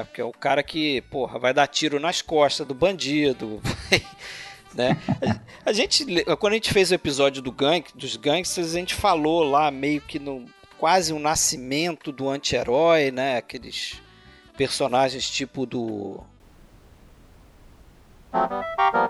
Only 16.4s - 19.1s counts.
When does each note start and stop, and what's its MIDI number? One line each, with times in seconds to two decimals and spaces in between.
18.33 18.45 53
18.33 18.45 54
18.33 18.45 57
18.33 18.45 60
18.50 18.61 55
18.50 18.61 59
18.61 18.74 76
18.78 18.88 67
18.78 18.88 77
18.78 18.88 79
18.78 18.88 82
18.78 18.88 85
18.93 19.05 53
18.93 19.05 55
18.93 19.05 58
18.93 19.05 59
18.93 19.05 70